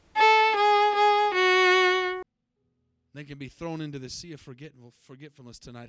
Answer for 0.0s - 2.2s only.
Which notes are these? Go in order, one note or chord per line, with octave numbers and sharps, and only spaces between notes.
A4
G#4
G#4
F#4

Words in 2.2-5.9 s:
They can be thrown into the sea of forgetfulness tonight.